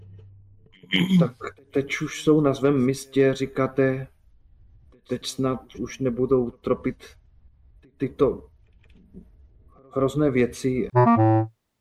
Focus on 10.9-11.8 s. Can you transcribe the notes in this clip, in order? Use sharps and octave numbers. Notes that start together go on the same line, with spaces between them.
B2
A#3
A2